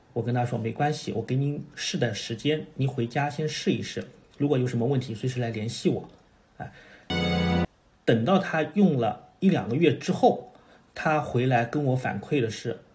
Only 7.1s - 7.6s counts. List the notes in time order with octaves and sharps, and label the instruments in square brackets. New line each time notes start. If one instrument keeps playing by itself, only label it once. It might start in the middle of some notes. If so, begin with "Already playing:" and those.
Already playing: [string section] F2 D3 G#3 B3 F#5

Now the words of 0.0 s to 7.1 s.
我跟他说没关系，我给您试的时间，您回家先试一试。如果有什么问题，随时来联系我。哎，